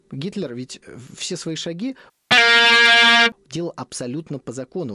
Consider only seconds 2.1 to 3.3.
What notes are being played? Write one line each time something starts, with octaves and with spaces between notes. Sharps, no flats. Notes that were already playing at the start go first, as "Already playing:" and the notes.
B3
A#3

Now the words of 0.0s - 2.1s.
Гитлер ведь все свои шаги